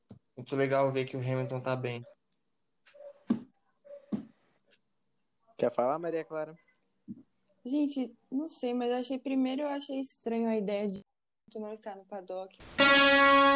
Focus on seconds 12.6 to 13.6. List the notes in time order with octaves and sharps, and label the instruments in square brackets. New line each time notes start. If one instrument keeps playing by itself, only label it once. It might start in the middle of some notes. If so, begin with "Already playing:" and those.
[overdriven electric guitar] C#4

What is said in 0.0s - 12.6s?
muito legal ver que o Hamilton tá bem. Quer falar, Maria Clara? Gente, não sei, mas eu achei primeiro eu achei estranho a ideia de não estar no paddock.